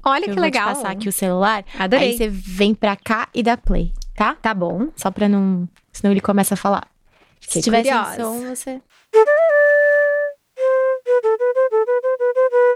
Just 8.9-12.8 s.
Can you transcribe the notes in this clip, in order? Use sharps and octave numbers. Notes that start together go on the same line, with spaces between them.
A4
D5
E5
D5
C5
B4
A4
B4
C5
A4
B4
C5
B4
C5
B4